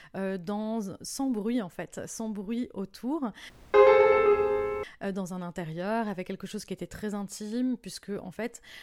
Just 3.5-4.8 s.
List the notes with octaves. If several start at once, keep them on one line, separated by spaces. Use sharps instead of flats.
G#4 C5
A4
A4
A4
G#4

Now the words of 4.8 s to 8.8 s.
euh, dans un intérieur, avec quelque chose qui était très intime, puisque en fait